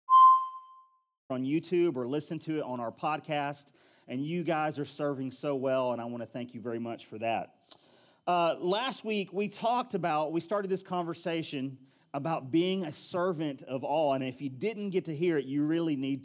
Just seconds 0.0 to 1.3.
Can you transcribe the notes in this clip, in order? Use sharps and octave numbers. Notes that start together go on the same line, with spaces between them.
C6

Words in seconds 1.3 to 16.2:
on YouTube or listen to it on our podcast. And you guys are serving so well, and I want to thank you very much for that. Uh, last week we talked about we started this conversation about being a servant of all, and if you didn't get to hear it, you really need